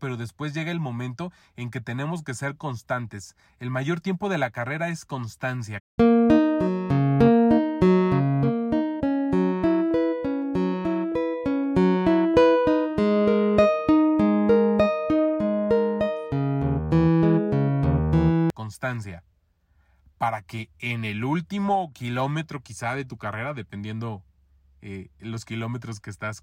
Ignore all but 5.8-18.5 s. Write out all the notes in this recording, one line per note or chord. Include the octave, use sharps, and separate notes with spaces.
A#3
D#4
F#3
C#3
A#3
D#4
F#3
C#3
A#3
D#4
C#4
F#3
E4
B4
C#4
F#3
E4
B4
C#4
F#3
E4
B4
D#4
G#3
A#4
D#5
D#4
G#3
A#4
D#5
D#4
G#3
A#4
D#5
C#3
D#2
E3
G#3
C#3
D#2
E3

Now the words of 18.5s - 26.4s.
constancia. Para que en el último kilómetro quizá de tu carrera, dependiendo eh, los kilómetros que estás